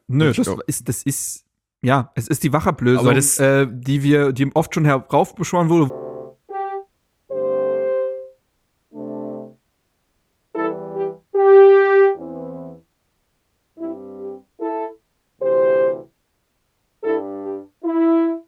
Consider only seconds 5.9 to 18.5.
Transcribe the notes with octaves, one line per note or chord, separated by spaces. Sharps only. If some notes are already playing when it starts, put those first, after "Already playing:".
Already playing: D2 C3 A3
G4
G2 D3 A3 C4 G4 C5
C3 A3 D4
E2 E3 G3 E4 A4
G4
G4
E2 E3 C4
G2 G3 C4 E4
G4
E4 A4
D2 C3 E3 G4 C5
G2 G3 D4 E4 A4
G4
E4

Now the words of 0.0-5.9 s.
Nö, das ist, das ist, ja, es ist die Wachablösung, Aber das- äh, die wir, die oft schon heraufbeschworen wurde,